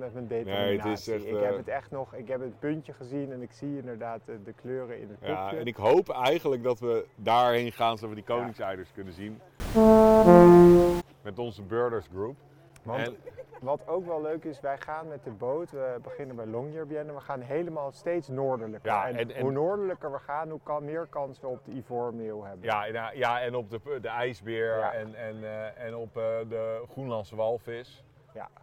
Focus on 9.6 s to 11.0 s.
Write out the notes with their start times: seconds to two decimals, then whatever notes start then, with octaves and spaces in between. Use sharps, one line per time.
9.76 A3
10.25 F3